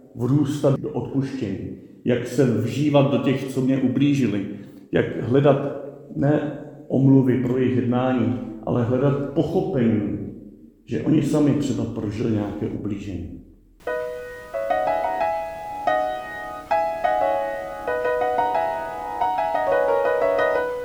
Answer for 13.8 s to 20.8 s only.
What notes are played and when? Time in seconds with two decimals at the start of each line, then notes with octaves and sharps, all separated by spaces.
13.87 B4 D#5
14.54 C#5 E5
14.70 D#5 F#5
14.87 E5 G#5
15.04 F#5 A#5
15.21 E5 G#5
15.87 D#5 F#5
16.71 E5 G#5
17.04 D#5 F#5
17.21 C#5 E5
17.87 B4 D#5
18.05 B4 D#5
18.21 D#5 F#5
18.38 F#5 A#5
18.55 E5 G#5
19.21 F#5 A#5
19.38 E5 G#5
19.54 D#5 F#5
19.67 C#5
19.72 B4 D#5
19.88 A#4 C#5
20.05 B4 D#5
20.21 C#5 E5
20.38 B4 D#5
20.55 B4